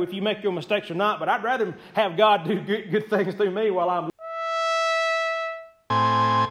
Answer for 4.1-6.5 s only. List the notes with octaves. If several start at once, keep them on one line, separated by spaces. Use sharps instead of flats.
E5
A2 C4 G#5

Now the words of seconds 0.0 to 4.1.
if you make your mistakes or not, but I'd rather have God do good, good things through me while I'm